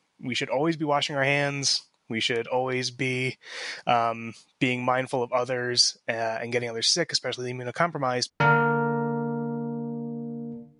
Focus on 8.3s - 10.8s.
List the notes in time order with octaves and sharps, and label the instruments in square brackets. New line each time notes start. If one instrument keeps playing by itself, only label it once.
[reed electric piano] D3 A#5 F6 [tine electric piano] A#3 D4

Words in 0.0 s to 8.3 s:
we should always be washing our hands we should always be um, being mindful of others uh, and getting others sick, especially the immunocompromised.